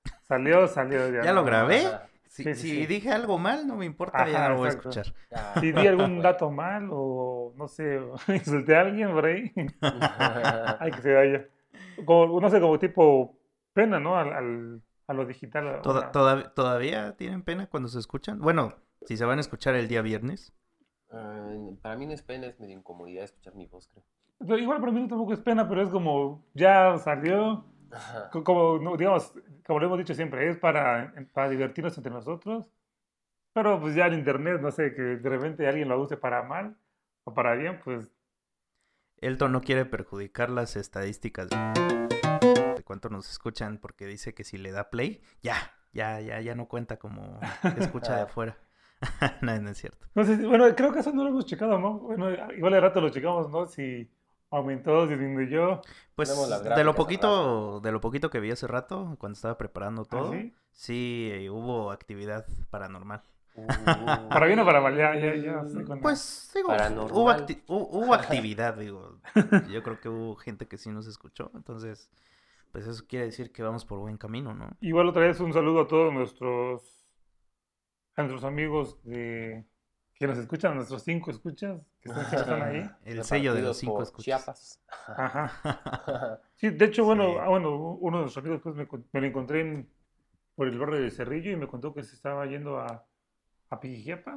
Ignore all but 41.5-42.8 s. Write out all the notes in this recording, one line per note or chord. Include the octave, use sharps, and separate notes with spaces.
A2
F3
A#2
A#4
D#3
B3
C3